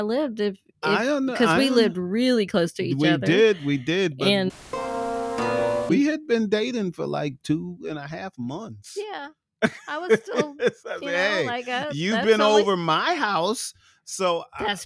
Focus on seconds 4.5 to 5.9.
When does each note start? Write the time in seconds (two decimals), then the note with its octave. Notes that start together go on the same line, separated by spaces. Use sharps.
4.73 A#3 C4 C5
5.38 A#2 B3 D4 F#4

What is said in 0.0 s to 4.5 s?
lived if I don't know. because we lived really close to each we other We did, we did, but And-